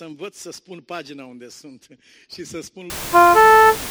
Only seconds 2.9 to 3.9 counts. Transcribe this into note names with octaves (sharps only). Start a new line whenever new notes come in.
F4
A4